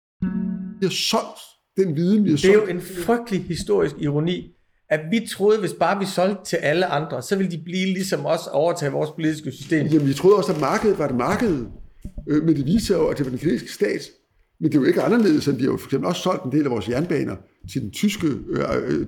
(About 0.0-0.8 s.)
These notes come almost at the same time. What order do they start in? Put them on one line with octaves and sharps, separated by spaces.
F#3 B3 A3